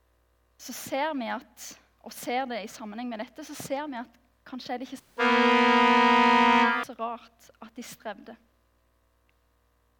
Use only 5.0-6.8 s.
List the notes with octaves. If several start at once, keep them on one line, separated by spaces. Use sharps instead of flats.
A#3 B3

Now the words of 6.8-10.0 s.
så rart at de strevde.